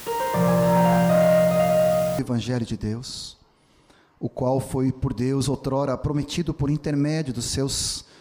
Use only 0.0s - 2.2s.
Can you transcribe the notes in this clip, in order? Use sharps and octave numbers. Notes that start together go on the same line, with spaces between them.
A#4
C5
C2 A#2 F3 D5
G#5
A#5
G5
F5
G5
D#5
F5
D#5
F5
D#5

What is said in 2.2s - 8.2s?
evangelho de Deus, o qual foi por Deus outrora prometido por intermédio dos seus